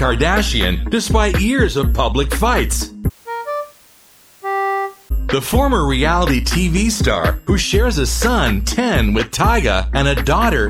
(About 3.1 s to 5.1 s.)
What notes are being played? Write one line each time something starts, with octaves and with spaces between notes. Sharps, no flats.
A#4
D5
G4